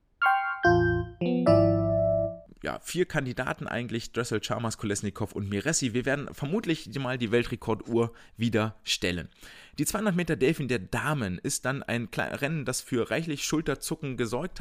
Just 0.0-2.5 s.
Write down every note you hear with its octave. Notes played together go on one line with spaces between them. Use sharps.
G5 C6 C#6 F6
A1 E2 F4 G6
F3 B3
G#1 F3 E4 D5 E5